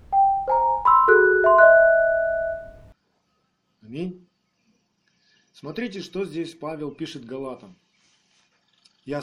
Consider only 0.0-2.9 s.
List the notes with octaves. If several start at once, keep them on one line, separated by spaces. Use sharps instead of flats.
G5
C5 G#5 A#5
B5 C6 E6
F#4 G#4 A4 F#6
E5 C6
D#5 E5 F#6